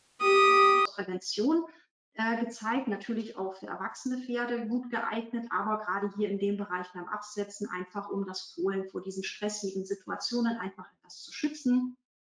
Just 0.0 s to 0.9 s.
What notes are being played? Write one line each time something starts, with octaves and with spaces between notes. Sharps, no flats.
G4 D#6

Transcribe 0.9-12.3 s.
Prävention äh, gezeigt. Natürlich auch für erwachsene Pferde gut geeignet, aber gerade hier in dem Bereich beim Absetzen einfach, um das Fohlen vor diesen stressigen Situationen einfach etwas zu schützen.